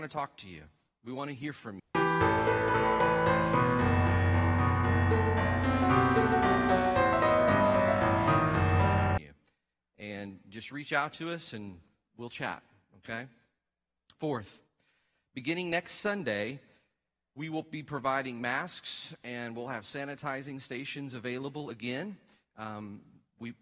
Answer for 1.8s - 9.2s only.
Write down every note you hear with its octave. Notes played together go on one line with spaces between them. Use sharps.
E3 G4
A1 A4
A3 B4
B4
A2 A4
E3 B4
A1 C5
B2 B4
F#1
F#1
E2
B2
F#1
A3
B1
C4
F#4
B2 G4
A3 F#4
F#4
B1 G4
F#3 F#4
A1 C5
E5
B3 D#5
G2 D#5
F#3
E5
A1
D#3 D#6
F#1
G3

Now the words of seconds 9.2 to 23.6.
you. And just reach out to us and we'll chat, okay? Fourth, beginning next Sunday, we will be providing masks and we'll have sanitizing stations available again. Um, we,